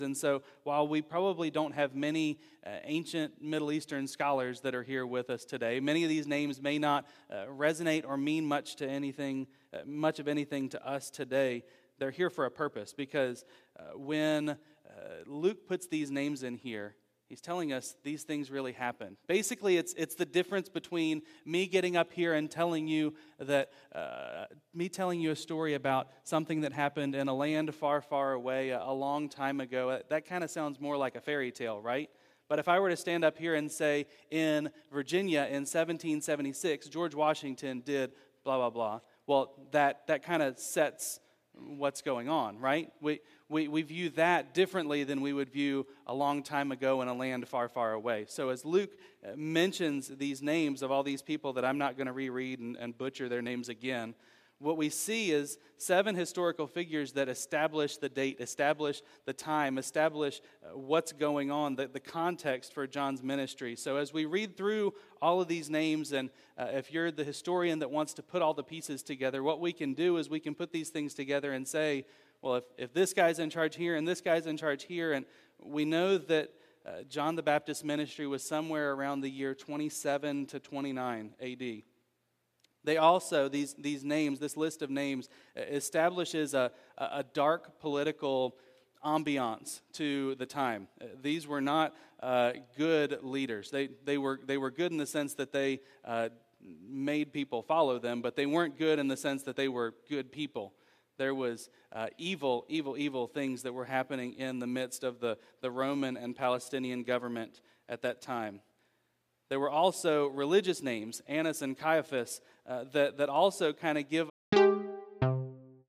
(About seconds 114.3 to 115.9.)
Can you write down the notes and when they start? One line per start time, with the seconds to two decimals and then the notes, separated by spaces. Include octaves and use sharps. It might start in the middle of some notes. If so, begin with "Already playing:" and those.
114.52 G#3 G4
115.22 C3